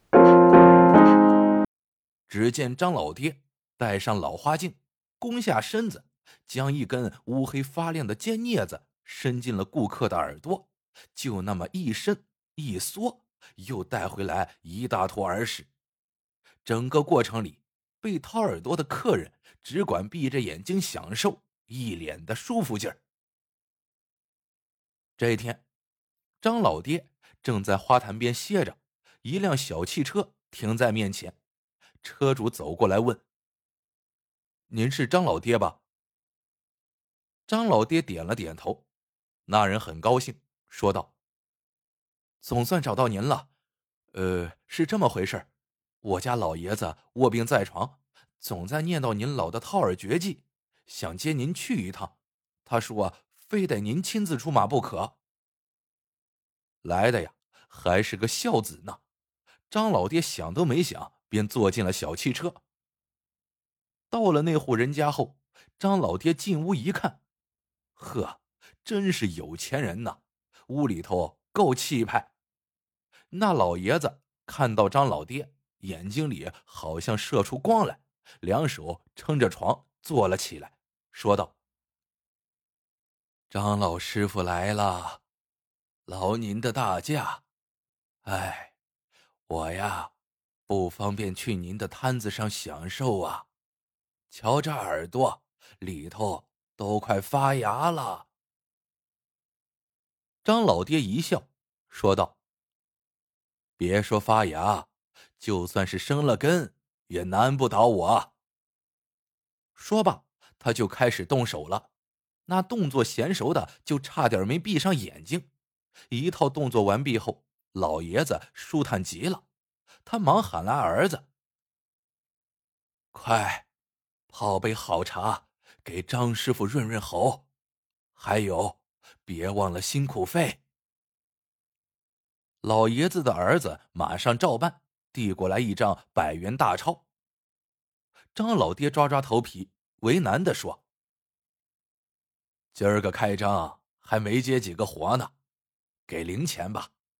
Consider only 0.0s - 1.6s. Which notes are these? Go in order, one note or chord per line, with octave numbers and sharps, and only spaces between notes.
F3 C4 F4 A#4 C#5
F3 C4 F4 A#4 C#5
G#3 C4 D#4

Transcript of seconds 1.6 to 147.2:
只见张老爹。戴上老花镜，弓下身子，将一根乌黑发亮的尖镊子伸进了顾客的耳朵，就那么一伸一缩，又带回来一大坨耳屎。整个过程里，被掏耳朵的客人只管闭着眼睛享受，一脸的舒服劲儿。这一天，张老爹正在花坛边歇着，一辆小汽车停在面前，车主走过来问。您是张老爹吧？张老爹点了点头，那人很高兴，说道：“总算找到您了。呃，是这么回事我家老爷子卧病在床，总在念叨您老的套耳绝技，想接您去一趟。他说非得您亲自出马不可。来的呀，还是个孝子呢。张老爹想都没想，便坐进了小汽车。”到了那户人家后，张老爹进屋一看，呵，真是有钱人呐！屋里头够气派。那老爷子看到张老爹，眼睛里好像射出光来，两手撑着床坐了起来，说道：“张老师傅来了，劳您的大驾。哎，我呀，不方便去您的摊子上享受啊。”瞧这耳朵里头都快发芽了。张老爹一笑，说道：“别说发芽，就算是生了根，也难不倒我。”说罢，他就开始动手了。那动作娴熟的，就差点没闭上眼睛。一套动作完毕后，老爷子舒坦极了，他忙喊来儿子：“快！”泡杯好茶，给张师傅润润喉。还有，别忘了辛苦费。老爷子的儿子马上照办，递过来一张百元大钞。张老爹抓抓头皮，为难的说：“今儿个开张还没接几个活呢，给零钱吧，